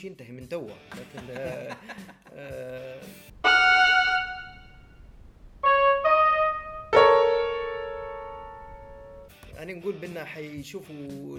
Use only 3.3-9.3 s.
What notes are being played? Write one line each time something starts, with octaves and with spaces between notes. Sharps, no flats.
F#5 F6
C#5
D#5
A4 A#4 C#5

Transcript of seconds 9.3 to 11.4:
أنا نقول بان حيشوفوا